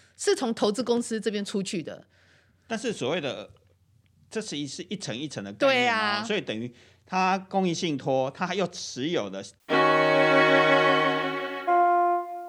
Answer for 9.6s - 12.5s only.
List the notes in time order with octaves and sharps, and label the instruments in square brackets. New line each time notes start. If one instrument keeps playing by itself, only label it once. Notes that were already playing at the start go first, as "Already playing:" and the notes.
[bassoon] D#3 [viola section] C#4 F#4
[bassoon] F4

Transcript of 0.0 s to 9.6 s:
是从投资公司这边出去的。但是所谓的这是一是一层一层的概念啊。所以等于他公益信托，他还有持有的